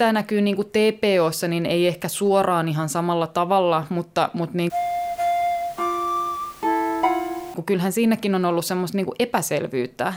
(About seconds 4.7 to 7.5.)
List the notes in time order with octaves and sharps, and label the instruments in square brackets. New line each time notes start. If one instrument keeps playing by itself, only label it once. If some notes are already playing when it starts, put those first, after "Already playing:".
[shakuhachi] F5
F5
[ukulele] F4 [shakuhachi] D6
[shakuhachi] E4 [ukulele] A4
[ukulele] F4 F#5 B5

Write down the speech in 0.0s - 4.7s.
tämä näkyy niin kuin TPOssa, niin ei ehkä suoraan ihan samalla tavalla, mutta, mutta niin